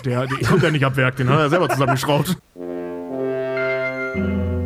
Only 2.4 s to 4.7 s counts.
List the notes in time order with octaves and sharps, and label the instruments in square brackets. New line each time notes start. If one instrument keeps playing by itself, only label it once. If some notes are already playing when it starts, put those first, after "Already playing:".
[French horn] F2
C3
[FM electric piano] F6 C7
[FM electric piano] F2 G3 [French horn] B2